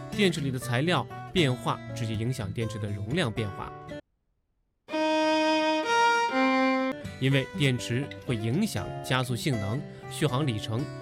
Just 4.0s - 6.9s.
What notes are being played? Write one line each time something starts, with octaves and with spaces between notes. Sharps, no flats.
D#4
A#4
C4